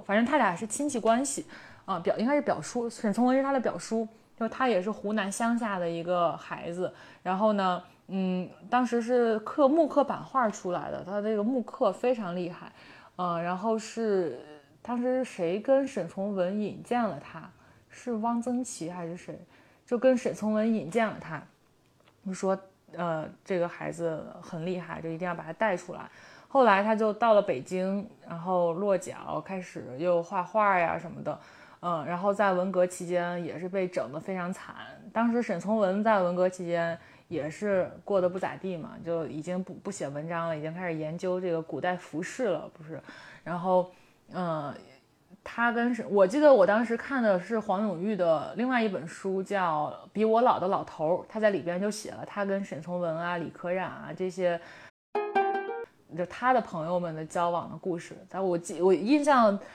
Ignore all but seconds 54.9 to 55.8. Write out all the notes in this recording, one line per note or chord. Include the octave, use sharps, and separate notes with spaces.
F4 G#4 G#5
G4 G5
F4
G4 G5
A#4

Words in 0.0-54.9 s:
反正他俩是亲戚关系啊，表应该是表叔。沈从文是他的表叔，就他也是湖南乡下的一个孩子。然后呢，嗯，当时是刻木刻版画出来的，他这个木刻非常厉害，嗯，然后是当时谁跟沈从文引荐了他？是汪曾祺还是谁？就跟沈从文引荐了他，就说呃这个孩子很厉害，就一定要把他带出来。后来他就到了北京，然后落脚，开始又画画呀什么的，嗯，然后在文革期间也是被整得非常惨。当时沈从文在文革期间也是过得不咋地嘛，就已经不不写文章了，已经开始研究这个古代服饰了，不是？然后，嗯，他跟沈，我记得我当时看的是黄永玉的另外一本书，叫《比我老的老头儿》，他在里边就写了他跟沈从文啊、李可染啊这些，